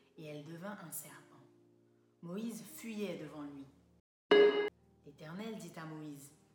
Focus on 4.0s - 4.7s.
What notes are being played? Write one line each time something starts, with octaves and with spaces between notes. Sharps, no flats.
G#4